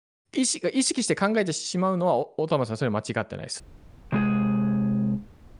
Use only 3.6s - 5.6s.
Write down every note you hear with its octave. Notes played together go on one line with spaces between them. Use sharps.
C3 G#3 G#4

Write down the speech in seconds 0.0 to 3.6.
意識意識して考えてしまうのは、おおたまさん、それ間違ってないです。